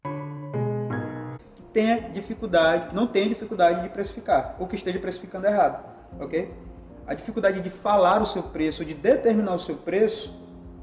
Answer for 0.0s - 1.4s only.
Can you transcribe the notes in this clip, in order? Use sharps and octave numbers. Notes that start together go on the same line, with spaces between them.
D3 C#5 B5
B2 G#3
B1 A#4 G#6